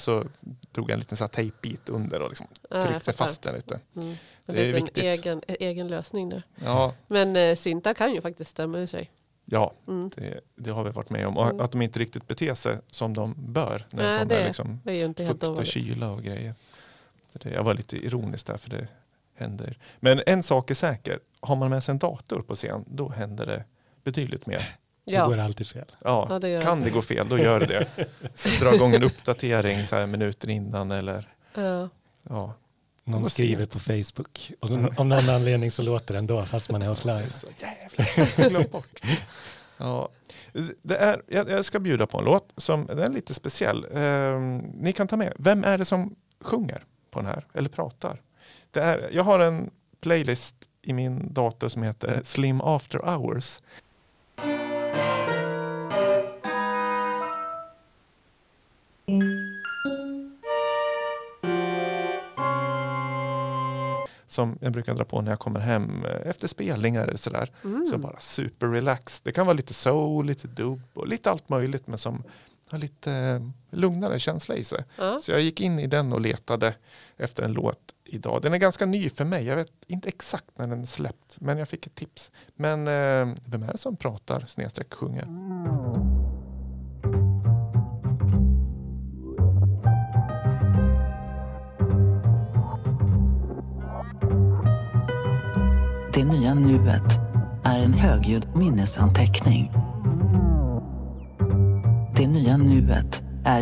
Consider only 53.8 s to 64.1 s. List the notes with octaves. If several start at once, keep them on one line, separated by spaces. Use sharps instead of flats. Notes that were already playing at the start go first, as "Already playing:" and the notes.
A#2 D4
A2 D#3 C5
E3 A#4
B2 G3 D#5
G#3 D#4 B4 G5 G#6
E5 E6
G3
G#6
F6
C#4
A#4 D5 A#5
F3 F#4 G4 D5
C3 C#4 C#5 C6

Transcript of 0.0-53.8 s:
så drog jag en liten så här tejpbit under och liksom Ja, tryckte fast den lite. Mm. Det är liten viktigt. egen, egen lösning där. Ja, Men eh, syntar kan ju faktiskt stämma i sig. ja Mm. det, det har vi varit med om. Och Mm. att de inte riktigt beter sig som de bör. När Nej, det kommer liksom Det är ju inte helt fukt och kyla och grejer. Så det, jag var lite ironisk där för det händer. Men en sak är säker. Har man med sig en dator på scen då händer det betydligt mer. Det går Ja, alltid fel. Ja, Ja, det gör kan det. det gå fel då gör det det. Så dra igång en uppdatering så här minuter innan eller ja. ja. Någon skriver på Facebook och om någon anledning så låter den då fast man är offline. Så jävlar, glömt bort. Ja, det är, jag, jag ska bjuda på en låt som den är lite speciell. Ehm, ni kan ta med, vem är det som sjunger på den här? Eller pratar? Det är, jag har en playlist i min dator som heter Slim After Hours.